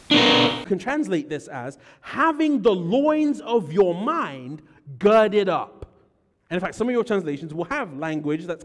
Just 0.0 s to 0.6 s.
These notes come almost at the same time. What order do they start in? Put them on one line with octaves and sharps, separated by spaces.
D4 B3 A#4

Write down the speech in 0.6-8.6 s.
can translate this as having the loins of your mind girded up. And in fact, some of your translations will have language that's